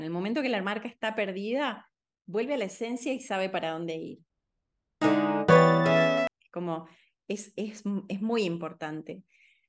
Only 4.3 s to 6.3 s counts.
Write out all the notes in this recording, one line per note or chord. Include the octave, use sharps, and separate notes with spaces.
D3 G#3 D#4 E4
E3 G3 B3 B4 C#5 A6
C#4 G#4 E5